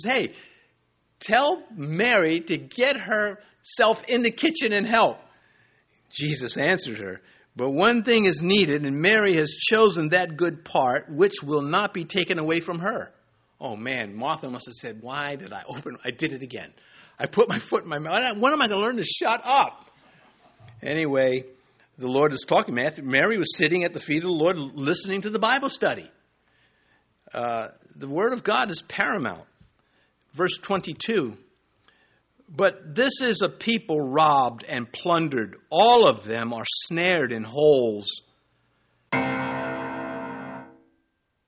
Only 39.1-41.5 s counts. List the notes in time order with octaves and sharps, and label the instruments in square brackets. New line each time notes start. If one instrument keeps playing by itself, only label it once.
[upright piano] F#1 C2 C4 C5 C7 C#7